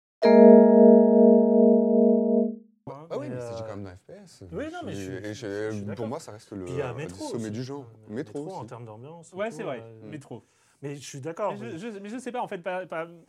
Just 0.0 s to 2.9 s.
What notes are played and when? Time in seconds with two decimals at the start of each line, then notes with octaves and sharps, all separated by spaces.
0.22 G#3 A#3 G#4 A#4 D#5 E5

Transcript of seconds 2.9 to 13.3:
Bah, hein, ah oui, mais, mais, c'est euh, quand même un FPS. oui, non, mais je suis- Et je- je- je suis pour moi, ça reste le, Puis il y a le Métro sommet aussi. du genre. Euh, Métro, en termes d'ambiance. Ouais, c'est vrai, euh, métro. Mais je suis d'accord. Mais je, je sais pas, en fait, pas- pas-